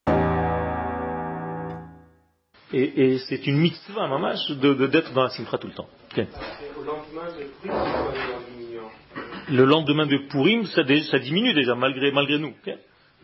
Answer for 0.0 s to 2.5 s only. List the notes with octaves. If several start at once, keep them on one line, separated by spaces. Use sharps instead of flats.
A1 E2 C#4 D#4 G4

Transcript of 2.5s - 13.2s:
et, c'est une mitzvah, mamash, de, d'être dans la simcha tout le temps. Le lendemain de Purim, ça, ça diminue déjà, malgré, malgré nous.